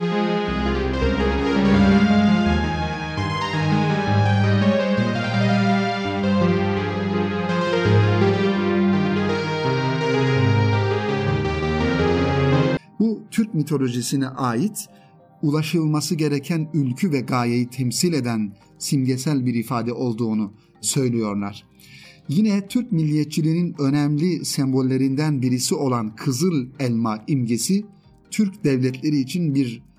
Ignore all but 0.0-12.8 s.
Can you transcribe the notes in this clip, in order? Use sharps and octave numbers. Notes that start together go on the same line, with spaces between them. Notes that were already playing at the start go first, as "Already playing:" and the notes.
Already playing: F3 G#4
G#3
G#3
C2
C2 F4
G4
C2
C5
C#2 A#4
C#3 G#4
C#2 G#4
A#4
G3
C#5
G2 F5
G#3
G#3
F3
D#2 G#5
D#3
D#3
D#3
G2 C6
C6
G2
A#5
D#3 G#5
G#3
G3
G#2
G#2 G5
G3 D#5
G#3 C#5
G#3 C5
A#2 C5
D#5
A#2 F5
G5
G3 F5
D#5
G3 F5
G3
G3
G2
G2 C5
F3 G4
G2
G2 G#4
G2
F3
F3
F3 C5
C5
F3
A#4
G#2 G#4
G#2 F4
G3 G4
G4
G3
F4
G2
G2
D#3 G4
F4
D#3
G#4
D#3 A#4
D#3
C3
C3
C3 A#4
C3 G#4
A#4
G#2
G#2
G#2 G4
G#2 G#4
C#3 G4
D#2 G4
D#2 G4
D#2 G4
F2 A#4
F2 G#4
C#3
F2
D#3 C5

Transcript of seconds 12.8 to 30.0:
bu Türk mitolojisine ait ulaşılması gereken ülkü ve gayeyi temsil eden simgesel bir ifade olduğunu söylüyorlar. Yine Türk milliyetçiliğinin önemli sembollerinden birisi olan kızıl elma imgesi Türk devletleri için bir